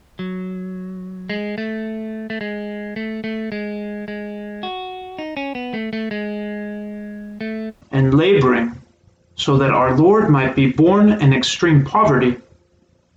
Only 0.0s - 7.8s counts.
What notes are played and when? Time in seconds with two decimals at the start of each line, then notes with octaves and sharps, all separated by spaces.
0.19 F#3
1.30 G#3
1.58 A3
2.30 A3
2.41 G#3
2.96 A3
3.24 A3
3.52 G#3
4.08 G#3
4.63 F#4
5.19 D#4
5.37 C#4
5.55 B3
5.74 A3
5.93 A3
6.11 G#3
7.41 A3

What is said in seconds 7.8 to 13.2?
and laboring so that our Lord might be born in extreme poverty,